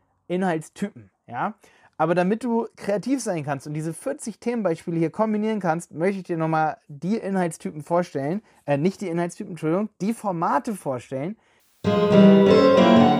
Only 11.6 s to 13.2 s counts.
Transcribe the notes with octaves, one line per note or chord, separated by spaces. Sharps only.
F3 G#3
D#3 E3 G3
C#4 A4 C5
F#3 A#3 C4 E4 F4
D3 F#5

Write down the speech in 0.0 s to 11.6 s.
Inhaltstypen, ja. Aber damit du kreativ sein kannst und diese 40 Themenbeispiele hier kombinieren kannst, möchte ich dir nochmal die Inhaltstypen vorstellen, äh, nicht die Inhaltstypen, Entschuldigung, die Formate vorstellen,